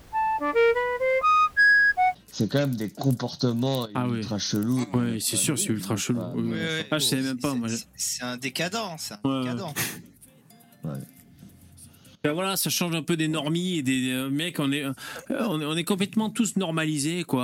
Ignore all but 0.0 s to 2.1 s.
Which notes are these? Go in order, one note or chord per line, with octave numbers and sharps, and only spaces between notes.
A5
D4
A#4
B4
C5
D#6
G#6
F#5